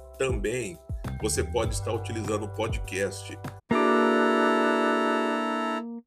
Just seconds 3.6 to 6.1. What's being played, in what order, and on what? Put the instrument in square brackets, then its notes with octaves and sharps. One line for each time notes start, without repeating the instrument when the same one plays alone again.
[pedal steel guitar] A#3 D6 [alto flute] D4 [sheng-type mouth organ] E4 A4 A#5 [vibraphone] F#4 G#4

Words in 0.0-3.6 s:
também você pode estar utilizando o podcast,